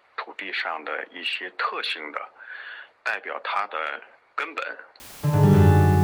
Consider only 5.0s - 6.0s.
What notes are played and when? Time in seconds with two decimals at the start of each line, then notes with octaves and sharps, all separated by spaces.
5.23 D3
5.33 G#2
5.43 G3
5.53 F#2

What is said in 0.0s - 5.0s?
土地上的一些特性的，代表它的根本